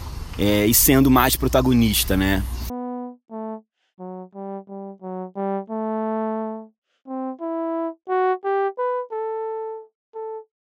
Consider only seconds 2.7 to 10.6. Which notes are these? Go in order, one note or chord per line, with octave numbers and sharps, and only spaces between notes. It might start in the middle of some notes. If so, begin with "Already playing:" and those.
Already playing: B3
A3
F#3
G3
G3
F#3
G3
A3
C4
E4
F#4
G4
B4
A4
A4